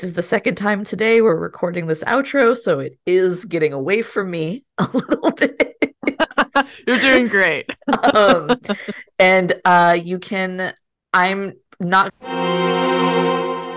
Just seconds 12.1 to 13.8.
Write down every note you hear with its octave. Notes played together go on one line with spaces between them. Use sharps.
F3 C4 F#4 A#4 C5